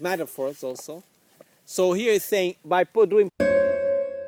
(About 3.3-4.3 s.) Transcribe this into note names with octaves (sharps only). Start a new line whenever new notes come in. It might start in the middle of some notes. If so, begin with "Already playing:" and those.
C5 C#5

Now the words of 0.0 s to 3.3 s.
metaphors also. So here is saying by doing